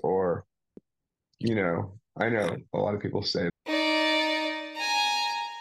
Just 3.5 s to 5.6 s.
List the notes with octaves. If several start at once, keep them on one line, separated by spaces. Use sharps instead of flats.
D#4 D5
G#5 A#5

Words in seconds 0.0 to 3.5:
or, you know, I know a lot of people say